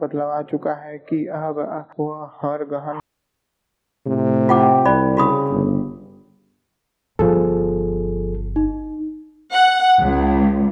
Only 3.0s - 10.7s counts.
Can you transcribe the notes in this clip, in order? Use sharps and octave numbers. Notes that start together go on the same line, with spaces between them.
A2 C3
F4 G4 F#5 D6
C2 C5 D5 B5
C#3 F#4 B5 D#6
G1
G1 F3 G#4 A4
D#4
F#5
C#2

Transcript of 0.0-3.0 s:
बदलाव आ चुका है कि अब वह हर गहन